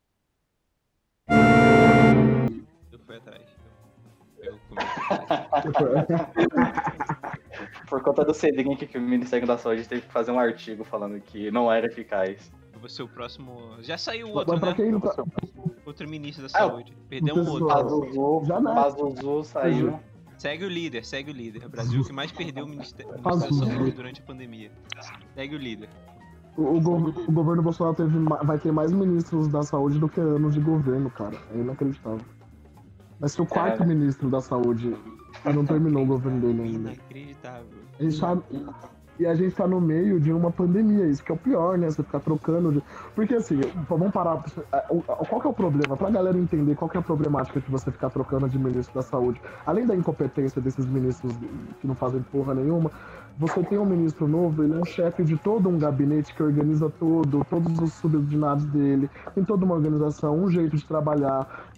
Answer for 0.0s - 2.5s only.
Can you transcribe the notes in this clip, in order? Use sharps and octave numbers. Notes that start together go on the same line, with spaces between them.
D2 A2 C3 E3 A3 A#3 F5